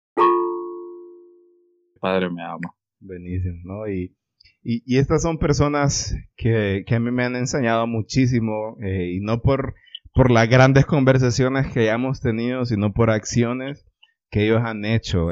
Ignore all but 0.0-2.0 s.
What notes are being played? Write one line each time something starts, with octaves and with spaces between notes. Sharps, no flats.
D4 F4 A4 A#5 B5 C#6